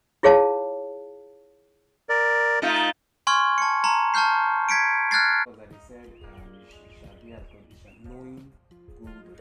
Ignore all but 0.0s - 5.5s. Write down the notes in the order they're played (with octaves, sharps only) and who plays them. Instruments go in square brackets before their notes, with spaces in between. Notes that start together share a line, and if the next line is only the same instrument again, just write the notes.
[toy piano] E4 F4 G#4 C#5 F5 A5
[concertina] A#4 D5
[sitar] A3 D#4 F4
[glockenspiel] G#5 C6 C#6 F6 G#6
A5 C#7
A5 A#5 C6
A5 C#6 F6 G6 C7
G#6 B6 C#7 D7
F6 F#6 G#6 A6 C7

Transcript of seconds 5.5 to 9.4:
was that he said, um, shall be knowing good